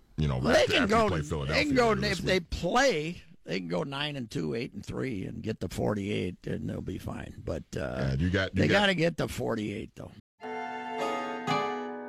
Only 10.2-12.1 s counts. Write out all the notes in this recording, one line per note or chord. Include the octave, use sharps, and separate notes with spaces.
B2 A4 F5
E3 C#4 D#4 G#4
B3 G#4 D5 E5 F#5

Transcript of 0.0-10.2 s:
You know, Well, they can go. They can go later this if they play. They can go nine and two, eight and three, and get to forty-eight, and they'll be fine. But uh, you got- you they got- to get to forty-eight, though.